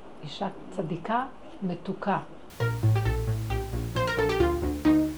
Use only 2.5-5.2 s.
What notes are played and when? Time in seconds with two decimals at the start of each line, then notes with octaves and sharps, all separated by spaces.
2.60 A#1 A#4
2.83 A2
2.95 G4
3.05 A#1 A4
3.27 A2
3.50 A#1 G4
3.73 A#1
3.95 A#1 C5
4.07 A#4
4.17 A#1 A4
4.29 G4
4.40 D2 F4
4.62 D2
4.85 D2 D#4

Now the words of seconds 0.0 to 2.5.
אישה צדיקה, מתוקה.